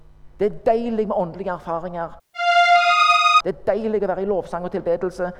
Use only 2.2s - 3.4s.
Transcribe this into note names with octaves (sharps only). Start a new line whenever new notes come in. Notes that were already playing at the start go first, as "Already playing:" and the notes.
F5
D#6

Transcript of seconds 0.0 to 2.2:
Det er deilig med åndelige erfaringer.